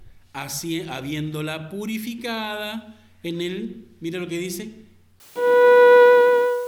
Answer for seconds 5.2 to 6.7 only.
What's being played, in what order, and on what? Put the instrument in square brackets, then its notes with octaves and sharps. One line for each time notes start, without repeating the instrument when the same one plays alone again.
[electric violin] B4